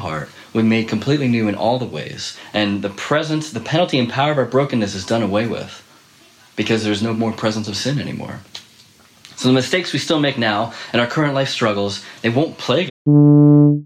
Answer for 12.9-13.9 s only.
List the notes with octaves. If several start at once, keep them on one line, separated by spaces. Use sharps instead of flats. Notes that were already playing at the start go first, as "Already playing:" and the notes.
D3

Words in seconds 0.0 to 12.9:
heart will be made completely new in all the ways. And the presence, the penalty and power of our brokenness is done away with because there's no more presence of sin anymore. So the mistakes we still make now and our current life struggles, they won't plague